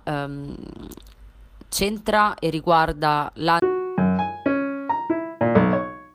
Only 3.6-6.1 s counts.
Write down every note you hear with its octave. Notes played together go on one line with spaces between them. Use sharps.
F#4
F#2
G#5
C#4
A#5
E4
A#2
B1
C#5